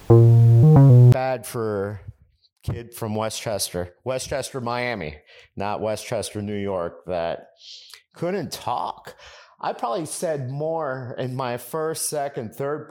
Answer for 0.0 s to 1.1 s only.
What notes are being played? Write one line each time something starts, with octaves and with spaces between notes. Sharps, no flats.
A#2
D#3
C#3
B2